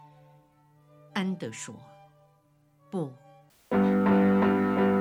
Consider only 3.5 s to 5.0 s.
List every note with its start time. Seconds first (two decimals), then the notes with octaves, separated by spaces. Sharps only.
3.71 G2 G3 B3
4.06 G2 G3 B3
4.42 G2 G3 B3
4.77 G3 B3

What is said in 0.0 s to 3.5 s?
安德说：“不，